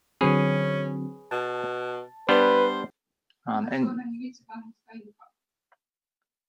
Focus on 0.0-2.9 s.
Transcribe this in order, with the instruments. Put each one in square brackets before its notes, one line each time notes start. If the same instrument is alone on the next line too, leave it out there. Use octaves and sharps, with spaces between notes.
[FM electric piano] D3 F#3 C4 [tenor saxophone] C#4 [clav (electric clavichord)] G#4 B4 C#5
[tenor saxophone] B2 [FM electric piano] A5
[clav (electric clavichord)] G3 B3 D4 [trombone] B4 [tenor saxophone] C5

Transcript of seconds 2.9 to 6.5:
Um, and